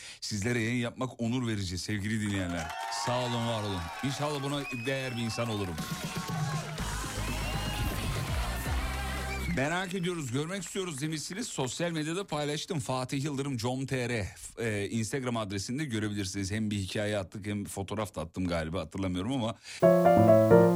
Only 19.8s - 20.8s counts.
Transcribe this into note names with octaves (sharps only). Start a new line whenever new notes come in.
F3 C#5 E5
D5 F5
A2
C#5 E5
F3 A#4 D5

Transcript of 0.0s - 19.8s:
sizlere yayın yapmak onur verici sevgili dinleyenler. Sağ olun var olun. İnşallah buna değer bir insan olurum. Merak ediyoruz, görmek istiyoruz demişsiniz. Sosyal medyada paylaştım. Fatih Yıldırım com.tr e, Instagram adresinde görebilirsiniz. Hem bir hikaye attık hem bir fotoğraf da attım galiba hatırlamıyorum ama